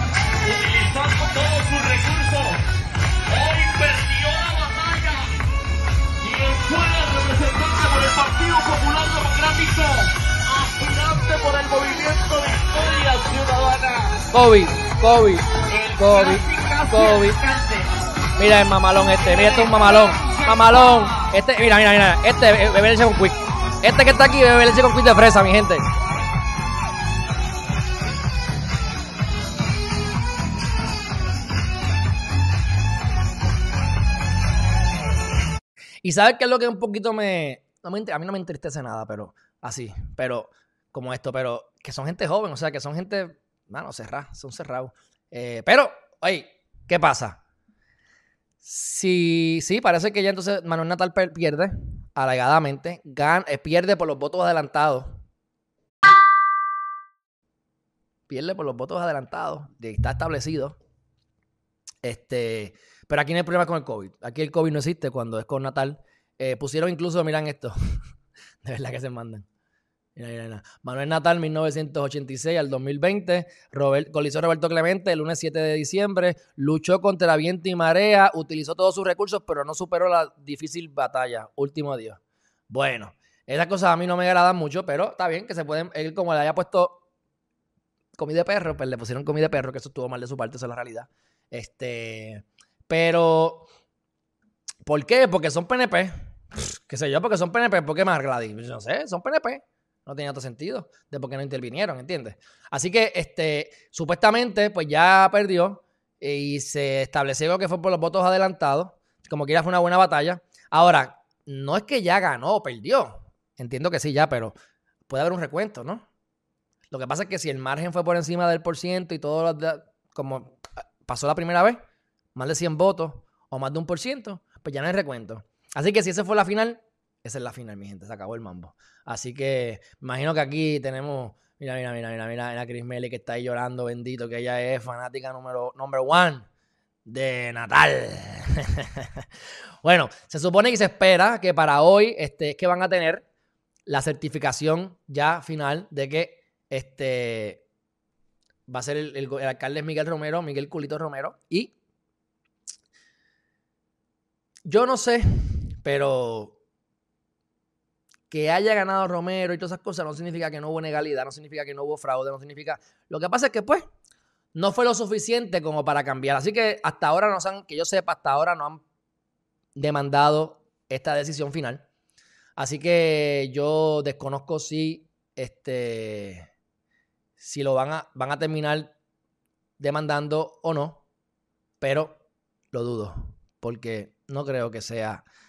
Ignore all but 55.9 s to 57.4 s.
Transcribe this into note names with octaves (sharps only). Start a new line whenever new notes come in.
D6 G6 B6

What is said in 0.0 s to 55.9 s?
utilizando todos sus recursos, hoy perdió la batalla y fue representante por el Partido Popular Democrático, aspirante por el movimiento Victoria Ciudadana. COVID, COVID, COVID. COVID. Mira el mamalón este, mira este es un mamalón. Mamalón. Este, mira, mira, mira. Este bebe leche con quick. Este que está aquí bebe leche con quick de fresa, mi gente. Y sabes qué es lo que un poquito me, a mí no me entristece nada, pero así, pero como esto, pero que son gente joven, o sea, que son gente, bueno, cerrada, son cerrados. Eh, pero, oye, ¿Qué pasa? Si, sí, parece que ya entonces Manuel Natal pierde, alegadamente, eh, pierde por los votos adelantados.